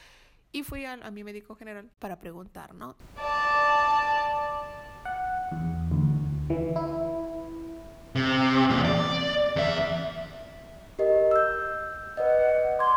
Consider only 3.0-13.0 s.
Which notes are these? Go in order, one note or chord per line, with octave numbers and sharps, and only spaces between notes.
D5 A5
F#5
E2
D2
E3
E4
C3
E2 A#2
D5
E2 E5
G4 A#4 D#5
E6 G6
B4 D5 D#5 F#5
C6 D6 G#6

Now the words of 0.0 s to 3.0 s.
Y fui a, a, mi médico general para preguntar, ¿no?